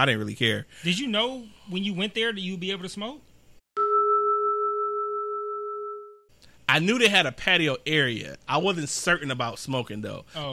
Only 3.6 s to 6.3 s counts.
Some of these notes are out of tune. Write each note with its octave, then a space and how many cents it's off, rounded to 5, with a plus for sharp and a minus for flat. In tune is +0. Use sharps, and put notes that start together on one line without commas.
G#4 +0 E6 +0